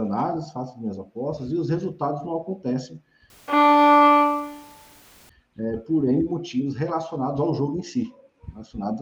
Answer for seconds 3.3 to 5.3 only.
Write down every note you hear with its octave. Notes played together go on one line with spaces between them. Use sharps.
D4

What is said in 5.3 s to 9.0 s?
é, por N motivos relacionados ao jogo em si, relacionados